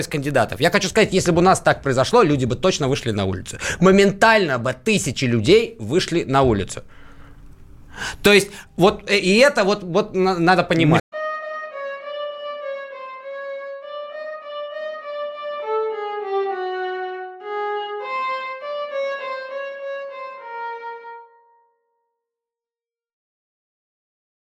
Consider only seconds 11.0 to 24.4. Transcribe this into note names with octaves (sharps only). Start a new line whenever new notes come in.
D#5
D#5
C#5
D5
D5
C#5
C5
C#5
D5
D#5
D5
D#5
D5
D5
A4
G#4
G4
F#4
G#4
C5
D5
C#5
C5
C#5
C#5
C5
A#4